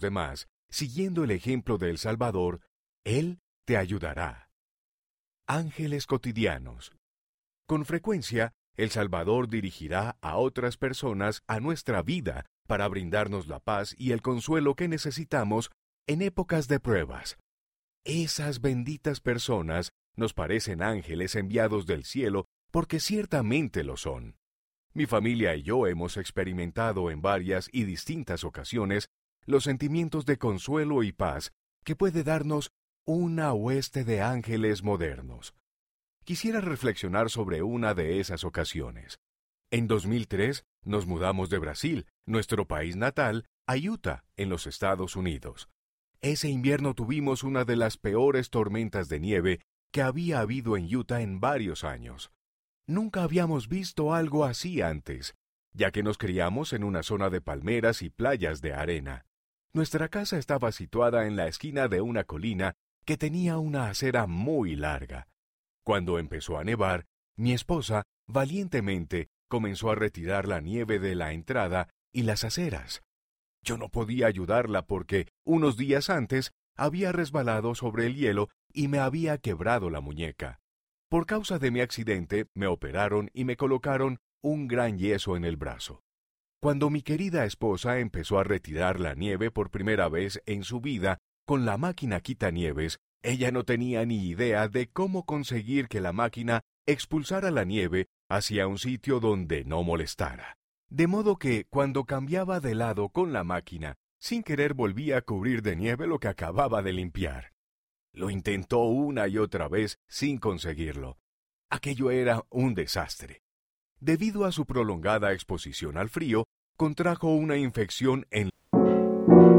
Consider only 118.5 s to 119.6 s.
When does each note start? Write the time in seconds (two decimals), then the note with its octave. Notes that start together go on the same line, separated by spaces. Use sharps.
118.73 F#3 A3 C4
119.27 F3 A#3 D4 F#4 B4